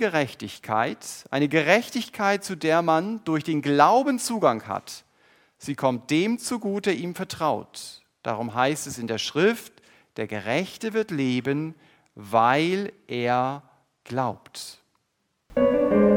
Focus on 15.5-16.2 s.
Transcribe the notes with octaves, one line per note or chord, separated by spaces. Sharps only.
B3 B4 C#5
D4
G#3 C5 D5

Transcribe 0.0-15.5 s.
Gerechtigkeit, eine Gerechtigkeit, zu der man durch den Glauben Zugang hat. Sie kommt dem zugute, ihm vertraut. Darum heißt es in der Schrift, der Gerechte wird leben, weil er glaubt.